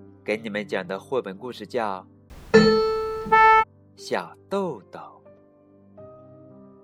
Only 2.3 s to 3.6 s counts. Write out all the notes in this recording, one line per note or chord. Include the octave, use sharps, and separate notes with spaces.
A4
A4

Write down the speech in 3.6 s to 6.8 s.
《小豆豆》，